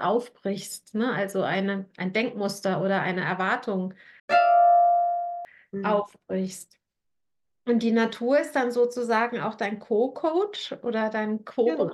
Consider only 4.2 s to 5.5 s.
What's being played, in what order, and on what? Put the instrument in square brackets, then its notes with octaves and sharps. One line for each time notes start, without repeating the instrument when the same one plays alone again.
[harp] D5 E5 F5